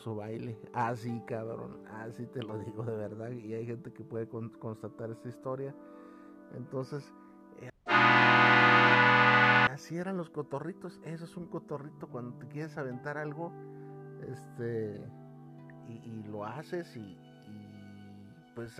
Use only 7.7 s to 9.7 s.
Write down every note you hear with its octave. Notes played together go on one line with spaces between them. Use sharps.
B2 G#3 B3 D4 D#4 F4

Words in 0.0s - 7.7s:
su baile. Así, ah, cabrón, así te lo digo de verdad. Y hay gente que puede constatar esta historia. Entonces, eh,